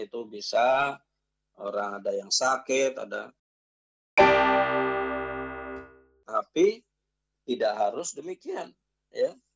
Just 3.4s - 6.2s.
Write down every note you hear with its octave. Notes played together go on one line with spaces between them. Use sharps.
C2 G4 D5 A5 D7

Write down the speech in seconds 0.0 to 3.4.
itu bisa orang ada yang sakit, ada